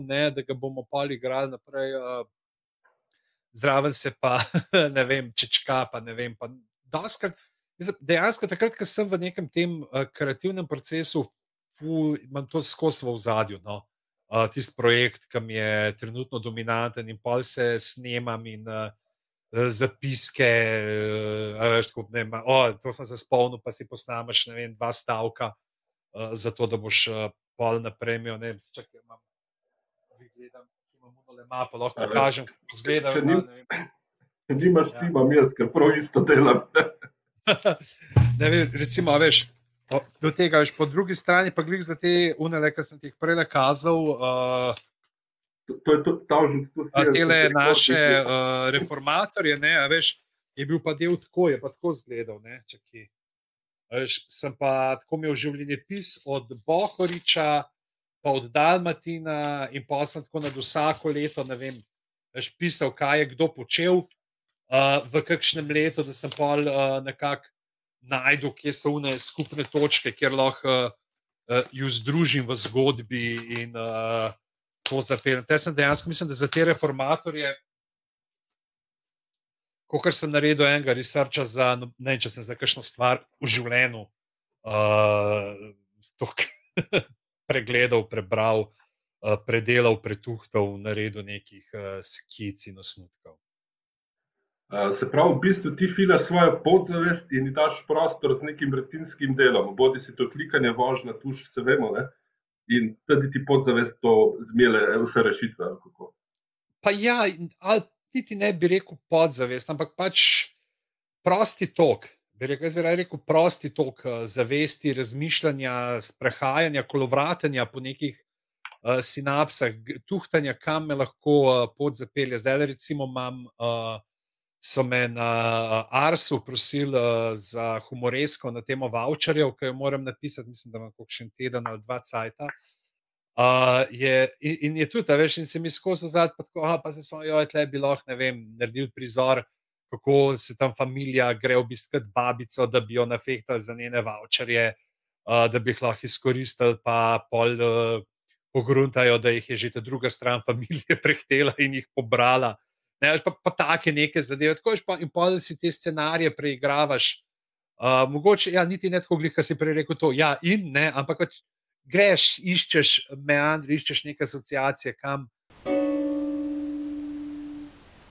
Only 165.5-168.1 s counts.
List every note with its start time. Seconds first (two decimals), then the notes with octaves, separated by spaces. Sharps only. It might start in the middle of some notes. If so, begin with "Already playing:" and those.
165.65 D4 D#4 F#4 B4 C#5